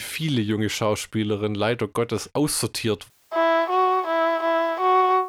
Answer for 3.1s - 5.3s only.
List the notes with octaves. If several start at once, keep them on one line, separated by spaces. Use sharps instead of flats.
E4
F#4
E4
E4
F#4